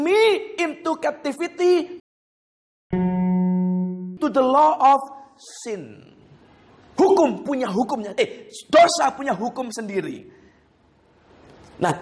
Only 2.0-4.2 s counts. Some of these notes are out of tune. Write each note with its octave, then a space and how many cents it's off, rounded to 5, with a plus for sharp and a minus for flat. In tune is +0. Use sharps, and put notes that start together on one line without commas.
F#3 -25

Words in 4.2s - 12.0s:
to the law of sin. Hukum punya hukumnya, eh dosa punya hukum sendiri. Nah,